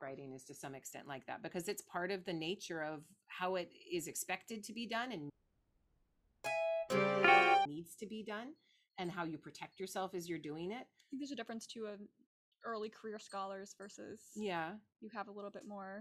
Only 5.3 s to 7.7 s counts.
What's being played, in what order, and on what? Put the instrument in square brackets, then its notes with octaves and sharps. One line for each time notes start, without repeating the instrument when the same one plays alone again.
[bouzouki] E5 G#5
[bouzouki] C#3 C4 [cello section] G3 G4 D5
[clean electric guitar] F4 F#4 [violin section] G5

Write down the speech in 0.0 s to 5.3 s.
writing is to some extent like that because it's part of the nature of how it is expected to be done and